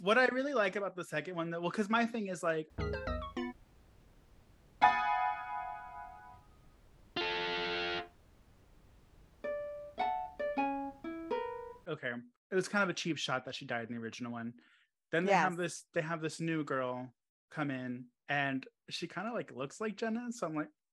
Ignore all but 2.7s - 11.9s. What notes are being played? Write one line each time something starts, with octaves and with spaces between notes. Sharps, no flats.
D2 G2 D#3 G#4 F6 B6
C5 A5
A#1 E2 D#5 D#6 E6
C#6
B3 F4 B5 A6 C#7
F5 F#5 G#5 B5 D#6 A6
F4 A4
D5
E5 F#5 A5
D5
C#4 G#5
E4
A#4 B4